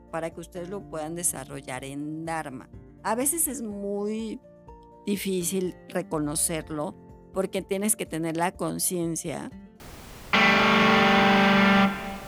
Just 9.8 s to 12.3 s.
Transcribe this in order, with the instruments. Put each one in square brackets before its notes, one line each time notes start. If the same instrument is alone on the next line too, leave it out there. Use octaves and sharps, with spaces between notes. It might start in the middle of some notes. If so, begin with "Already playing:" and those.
[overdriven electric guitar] G3 A3